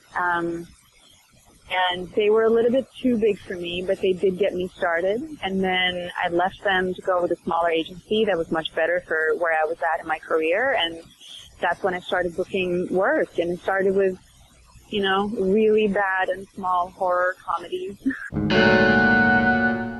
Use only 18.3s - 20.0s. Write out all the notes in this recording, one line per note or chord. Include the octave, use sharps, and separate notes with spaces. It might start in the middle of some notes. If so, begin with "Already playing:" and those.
G#1 D2 G#2
A#2 F#3 A3 F#5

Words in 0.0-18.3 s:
Um, and they were a little bit too big for me, but they did get me started. And then I left them to go with a smaller agency that was much better for where I was at in my career. And that's when I started booking work, and it started with you know, really bad and small horror comedies.